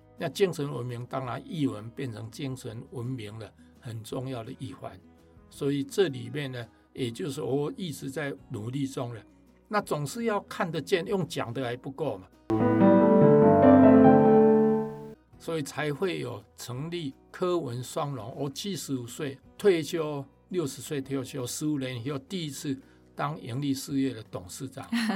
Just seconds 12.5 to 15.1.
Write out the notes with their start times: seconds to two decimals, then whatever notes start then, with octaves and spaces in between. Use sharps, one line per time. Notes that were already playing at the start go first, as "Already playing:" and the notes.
Already playing: A2
12.60 B3
12.80 G3
13.00 A3
13.21 D3
13.42 G2
13.62 C4 D5
13.83 A3 E5
14.04 D3 G5
14.25 A3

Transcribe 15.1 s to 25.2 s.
所以才会有成立科文双龙。我七十五岁退休，六十岁退休，十五年以后第一次当盈利事业的董事长，